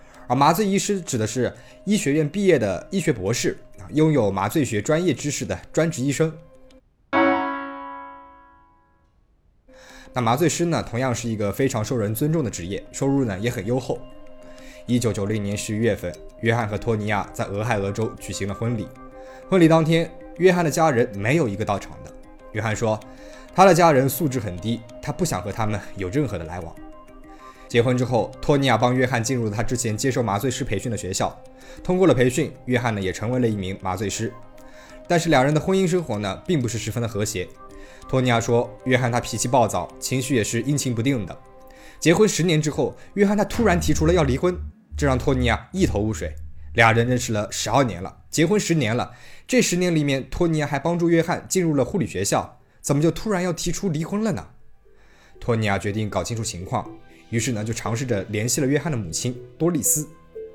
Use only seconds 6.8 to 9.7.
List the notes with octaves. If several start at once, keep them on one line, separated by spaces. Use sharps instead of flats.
C#4 E4 F#5 A#5 B5